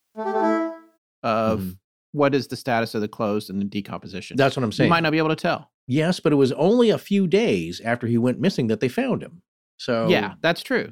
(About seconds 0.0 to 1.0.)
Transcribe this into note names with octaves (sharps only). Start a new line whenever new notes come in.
A3
G4
A3
E4